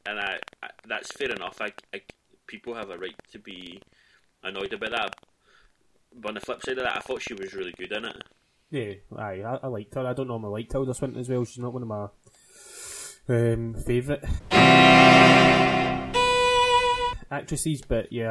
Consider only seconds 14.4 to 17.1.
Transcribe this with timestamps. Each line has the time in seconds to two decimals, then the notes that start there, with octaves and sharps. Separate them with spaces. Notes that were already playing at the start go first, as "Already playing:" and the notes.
14.51 C3 E3 G3 F4 F#4
16.14 B4